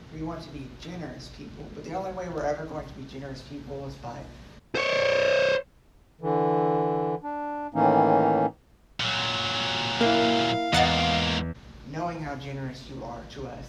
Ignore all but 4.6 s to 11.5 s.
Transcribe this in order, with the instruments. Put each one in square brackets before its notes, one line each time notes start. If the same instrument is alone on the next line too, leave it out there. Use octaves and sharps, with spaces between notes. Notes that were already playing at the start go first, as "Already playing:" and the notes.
[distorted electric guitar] C5 C#5
[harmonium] D3 E3
D4
A2 D#3 E3 A#3 C#4 D#4
[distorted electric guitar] A#2 F#3
[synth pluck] A#3 [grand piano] E4 A#4 [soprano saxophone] F5
[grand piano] E2 [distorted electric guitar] G#2 A#3 [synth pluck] D#5 F#5 A6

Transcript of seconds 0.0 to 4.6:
We want to be generous people. But the only way we're ever going to be generous people is by